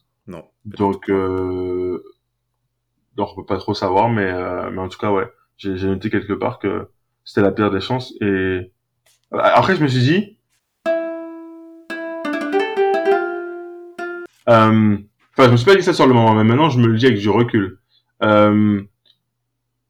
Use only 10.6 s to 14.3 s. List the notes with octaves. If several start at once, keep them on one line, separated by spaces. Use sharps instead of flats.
E4
E4
D4
E4
D4
G4
A4
G4
E4
G4
F4
F4